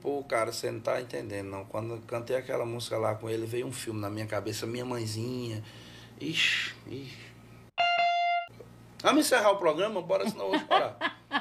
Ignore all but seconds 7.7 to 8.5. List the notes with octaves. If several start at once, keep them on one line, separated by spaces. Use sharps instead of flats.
F5
F5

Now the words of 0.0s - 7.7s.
pô, cara, você não tá entendendo, não. Quando eu cantei aquela música lá com ele, veio um filme na minha cabeça, minha mãezinha. Ixi, ixi.